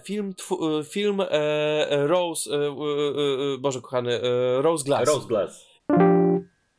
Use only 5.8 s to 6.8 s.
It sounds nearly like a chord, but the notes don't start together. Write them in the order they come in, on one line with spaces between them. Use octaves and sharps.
D4 F4 F3 G4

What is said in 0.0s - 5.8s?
Film, tw, film e, Rose, e, e, Boże kochany, Rose Glass. Rose Glass.